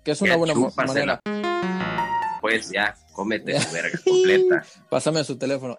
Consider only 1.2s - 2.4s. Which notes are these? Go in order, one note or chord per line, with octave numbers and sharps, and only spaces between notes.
G#3
F4
F#3
A1
A#5
A5